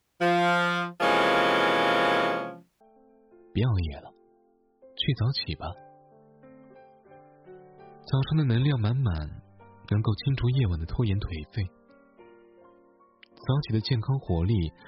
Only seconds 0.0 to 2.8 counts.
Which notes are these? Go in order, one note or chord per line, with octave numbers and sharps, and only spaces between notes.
F3
C3 E3 F3 G#3 A#3 C#4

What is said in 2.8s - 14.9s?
别熬夜了，去早起吧。早上的能量满满，能够清除夜晚的拖延颓废。早起的健康活力，